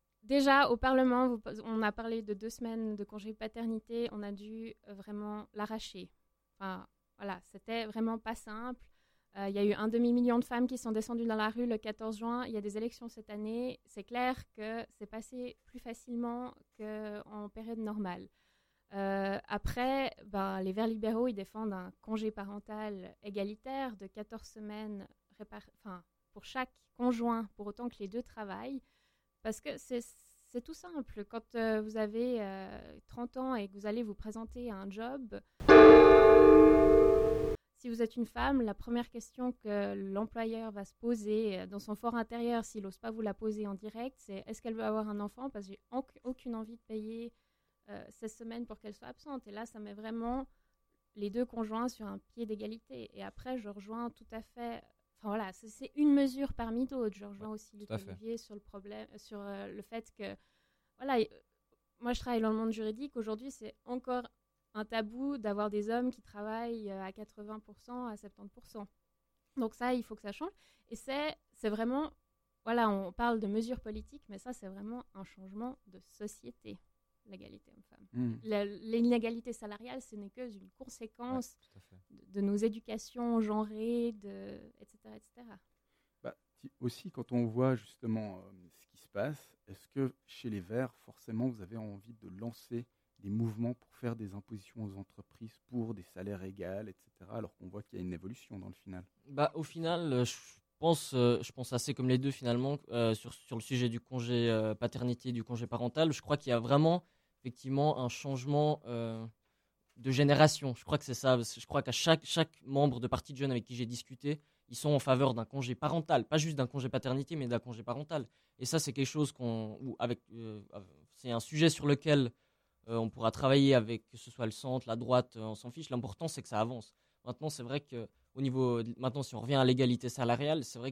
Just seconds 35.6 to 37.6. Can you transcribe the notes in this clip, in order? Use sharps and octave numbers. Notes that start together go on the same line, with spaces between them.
D#4 G4 A4 A#4 E5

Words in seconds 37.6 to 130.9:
si vous êtes une femme, la première question que l'employeur va se poser dans son fort intérieur, s'il n'ose pas vous la poser en direct, c'est est-ce qu'elle veut avoir un enfant? Parce que j'ai aucune envie de payer 16 semaines pour qu'elle soit absente. Et là, ça met vraiment les deux conjoints sur un pied d'égalité. Et après, je rejoins tout à fait. Enfin voilà, c'est une mesure parmi d'autres. Je rejoins aussi Luc Olivier sur le problème, sur euh, le fait que voilà, moi je travaille dans le monde juridique. Aujourd'hui, c'est encore un tabou d'avoir des hommes qui travaillent euh, à 80%, à 70%. Donc ça, il faut que ça change. Et c'est c'est vraiment, voilà, on parle de mesures politiques, mais ça, c'est vraiment un changement de société, l'égalité homme-femme. Hmm. L'inégalité salariale, ce n'est que une conséquence de, de nos éducations genrées, de, etc., etc. Bah, aussi, quand on voit justement euh, ce qui se passe, est-ce que chez les Verts, forcément, vous avez envie de lancer des mouvements pour faire des impositions aux entreprises pour des salaires égaux, etc., alors qu'on voit qu'il y a une évolution dans le final? Bah, au final, euh, je pense, euh, je pense assez comme les deux finalement euh, sur, sur le sujet du congé euh, paternité et du congé parental. Je crois qu'il y a vraiment effectivement un changement de génération. Je crois que c'est ça. Je crois qu'à chaque, chaque membre de parti de jeunes avec qui j'ai discuté, ils sont en faveur d'un congé parental, pas juste d'un congé paternité, mais d'un congé parental. Et ça, c'est quelque chose qu'on, avec, un sujet sur lequel on pourra travailler avec que ce soit le centre, la droite, on s'en fiche. L'important, c'est que ça avance. Maintenant, c'est vrai que au niveau maintenant si on revient à l'égalité salariale c'est vrai